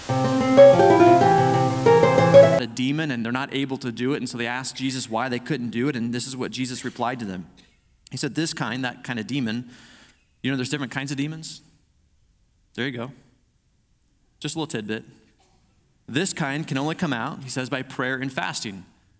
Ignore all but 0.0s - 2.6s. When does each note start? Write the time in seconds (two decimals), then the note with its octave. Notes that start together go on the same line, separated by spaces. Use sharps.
0.09 C3
0.24 C4
0.40 C4
0.57 C3 C#5
0.73 F3
0.79 G4
0.90 E4
1.00 F4
1.06 C3
1.21 E3 G4
1.38 C3
1.54 C3
1.70 C3
1.86 E3 A#4
2.03 C3 C5
2.18 E3 C5
2.34 C3 C#5
2.43 E5